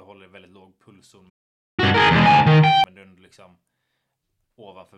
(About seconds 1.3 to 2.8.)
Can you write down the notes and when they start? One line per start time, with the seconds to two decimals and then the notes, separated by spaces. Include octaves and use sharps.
1.79 G2 F#4
1.94 G#4 A#4
2.11 E2 G#3
2.26 D2 G#5
2.47 D#3
2.64 G5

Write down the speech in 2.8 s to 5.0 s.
men du är ändå liksom ovanför